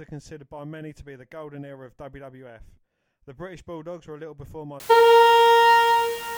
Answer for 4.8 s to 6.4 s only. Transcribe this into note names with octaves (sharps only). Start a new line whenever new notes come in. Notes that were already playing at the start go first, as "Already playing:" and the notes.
A#4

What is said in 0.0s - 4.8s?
are considered by many to be the golden era of WWF. The British Bulldogs were a little before my